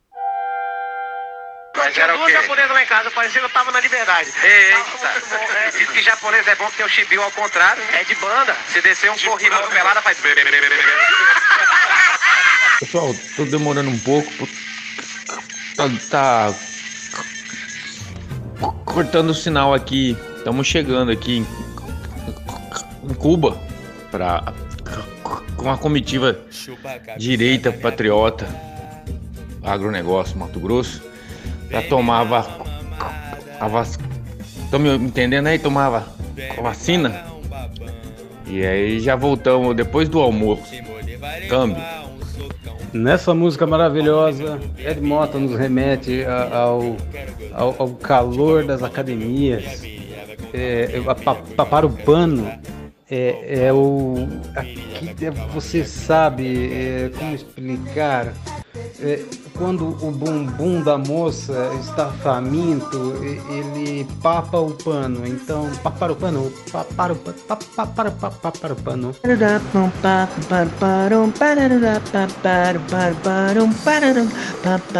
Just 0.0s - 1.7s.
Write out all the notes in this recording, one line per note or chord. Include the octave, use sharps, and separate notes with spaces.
B4 F5 G5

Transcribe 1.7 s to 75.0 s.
mas era o quê? japonesas lá em casa, parecia que eu tava na liberdade. Eita. Diz que japonês é bom que tem o chibio ao contrário. É de banda. Se descer um corrimão pelada, faz... Pessoal, tô demorando um pouco. Tá, tá cortando o sinal aqui. Estamos chegando aqui em, em Cuba para com a comitiva direita patriota agronegócio Mato Grosso, já tomava a vacina. Estão me entendendo aí? Tomava a vacina. E aí já voltamos depois do almoço. Câmbio. Nessa música maravilhosa, Ed Mota nos remete ao, ao, ao calor das academias, é, para o pano é, é o aqui é, você sabe é, como explicar? É, quando o bumbum da moça está faminto, ele papa o pano. Então, papar o pano, papar o pano, papar, papar o pano.